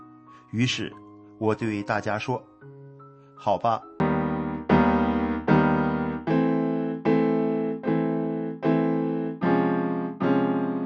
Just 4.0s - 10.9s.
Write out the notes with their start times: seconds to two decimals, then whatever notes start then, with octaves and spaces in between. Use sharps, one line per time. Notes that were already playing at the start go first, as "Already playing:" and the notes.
Already playing: D#2 D#3 G3 B3
4.69 D#2 D#3 G3 B3
5.47 D#2 D#3 G3 B3
6.27 E3 A3 C4
7.05 E3 A3 C4
7.83 E3 A3 C4
8.63 E3 A3 C4
9.41 C3 F3 G#3 C#4
10.20 C3 F3 G#3 C#4